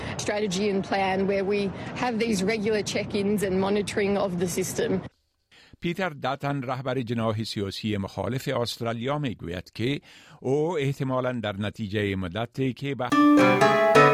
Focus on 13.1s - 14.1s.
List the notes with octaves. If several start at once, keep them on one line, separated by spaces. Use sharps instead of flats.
D4
B2 G3 C5
G#3 A3 G#4 E5
D3 B3 A4 B4 C#5 D#5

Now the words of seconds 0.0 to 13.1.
strategy and plan where we have these regular check-ins and monitoring of the system. پیتر داتن رهبر جناح سیاسی مخالف استرالیا می گوید که او احتمالا در نتیجه مدتی که به